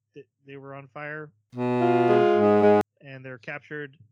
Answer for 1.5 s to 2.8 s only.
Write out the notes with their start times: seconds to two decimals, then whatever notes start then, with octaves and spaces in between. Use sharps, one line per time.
1.54 B2
1.82 F4
2.09 G#3
2.35 G#2
2.62 G#3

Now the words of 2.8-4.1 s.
and they're captured